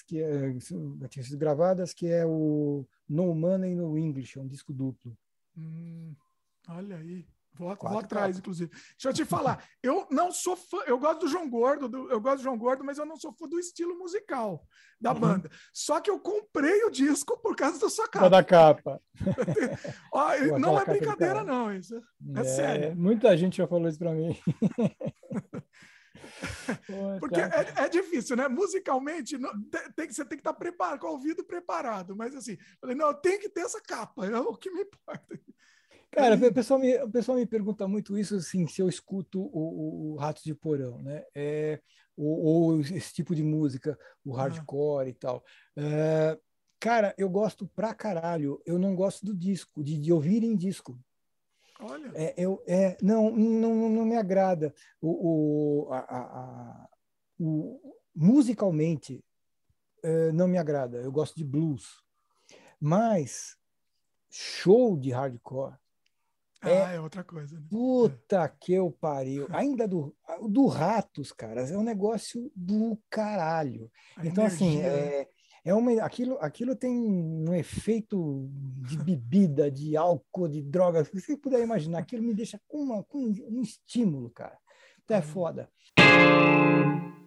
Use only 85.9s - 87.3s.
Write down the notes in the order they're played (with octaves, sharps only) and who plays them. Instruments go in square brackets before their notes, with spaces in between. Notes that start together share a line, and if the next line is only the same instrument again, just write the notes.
[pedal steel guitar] D3 F3 D4 G#4 C5